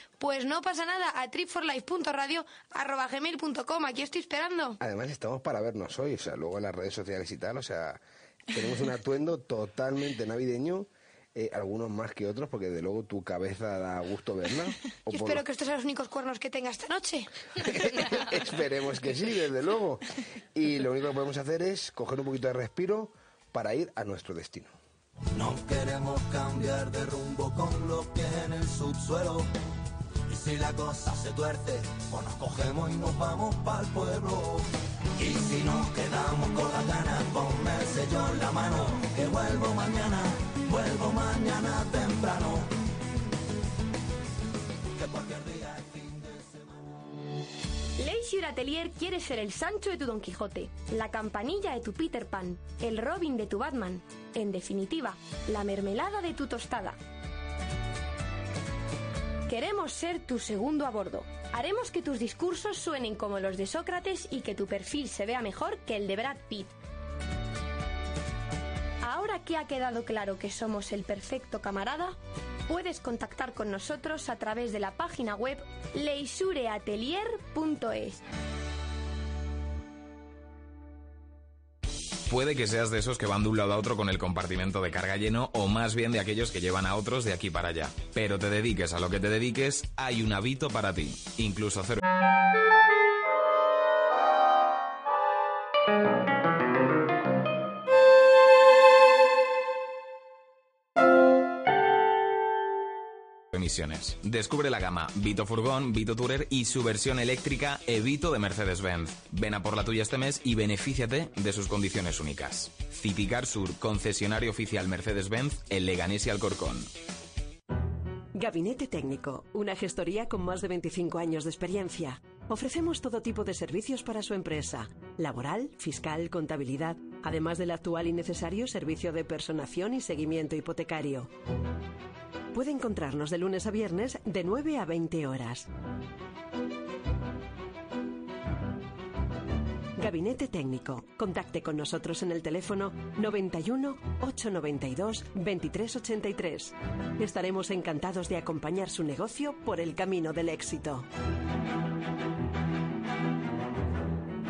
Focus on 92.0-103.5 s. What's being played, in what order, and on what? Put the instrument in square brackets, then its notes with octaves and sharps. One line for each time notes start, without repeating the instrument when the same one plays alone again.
[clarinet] F#3
G5
A4
A5
G#4
[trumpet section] D4 A4 B4 C5 D#5
A#3 B3 C#4 F4 D#5 G5
G#4 B4 C5 D5 A5
[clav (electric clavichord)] D5
G#3
B1
C#4
E3
B2
C3
D#3
F4
C2
D#5
[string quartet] C5 A5
[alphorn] C4 [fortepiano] F4 E5 F5
[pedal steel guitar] G4 A4 F#5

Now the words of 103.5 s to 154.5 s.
emisiones. Descubre la gama Vito Furgón, Vito Tourer y su versión eléctrica Evito de Mercedes-Benz. Ven a por la tuya este mes y benefíciate de sus condiciones únicas. Citicar Sur, concesionario oficial Mercedes-Benz en Leganés y Alcorcón. Gabinete Técnico, una gestoría con más de 25 años de experiencia. Ofrecemos todo tipo de servicios para su empresa, laboral, fiscal, contabilidad, además del actual y necesario servicio de personación y seguimiento hipotecario. Puede encontrarnos de lunes a viernes de 9 a 20 horas. Gabinete Técnico. Contacte con nosotros en el teléfono 91 892 2383. Estaremos encantados de acompañar su negocio por el camino del éxito.